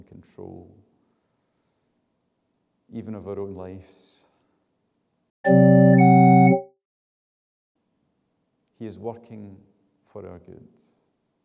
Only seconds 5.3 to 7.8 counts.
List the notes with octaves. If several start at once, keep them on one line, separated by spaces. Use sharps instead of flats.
C3 F#3 C4 D5
F#5